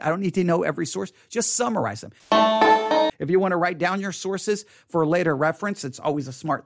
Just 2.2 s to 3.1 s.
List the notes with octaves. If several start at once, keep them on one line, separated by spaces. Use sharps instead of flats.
A3
A4
D#4